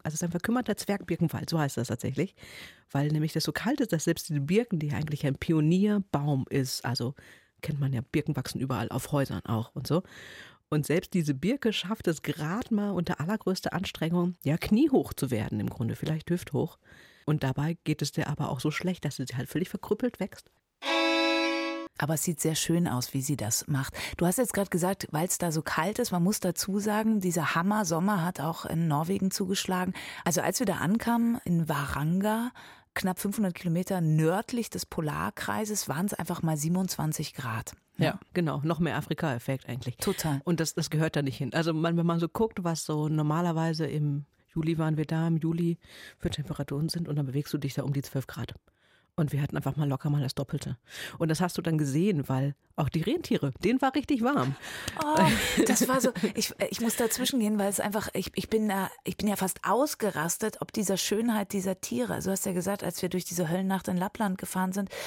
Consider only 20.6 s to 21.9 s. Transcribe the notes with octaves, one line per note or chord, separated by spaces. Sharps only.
C#4 E4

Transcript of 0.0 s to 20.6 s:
Also es ist ein verkümmerter Zwergbirkenwald, so heißt das tatsächlich. Weil nämlich das so kalt ist, dass selbst diese Birken, die eigentlich ein Pionierbaum ist, also kennt man ja, Birken wachsen überall, auf Häusern auch und so. Und selbst diese Birke schafft es gerade mal unter allergrößter Anstrengung, ja, kniehoch zu werden im Grunde, vielleicht hüfthoch. Und dabei geht es dir aber auch so schlecht, dass sie halt völlig verkrüppelt wächst.